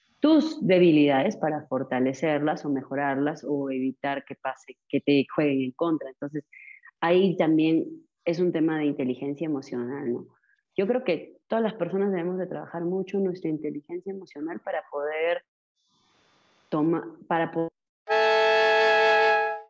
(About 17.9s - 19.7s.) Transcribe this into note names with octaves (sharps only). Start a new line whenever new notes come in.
A4 E5 G#5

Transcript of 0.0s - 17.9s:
tus debilidades para fortalecerlas o mejorarlas o evitar que pase, que te jueguen en contra. Entonces, ahí también es un tema de inteligencia emocional, ¿no? Yo creo que todas las personas debemos de trabajar mucho nuestra inteligencia emocional para poder, tomar, para poder